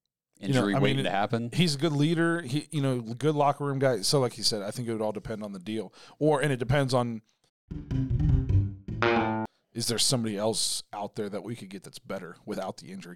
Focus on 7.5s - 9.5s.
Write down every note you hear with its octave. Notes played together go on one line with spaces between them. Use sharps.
D3
C3
A#2
D3
C3
G2
A2
A#2
A2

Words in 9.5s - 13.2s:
is there somebody else out there that we could get that's better without the injury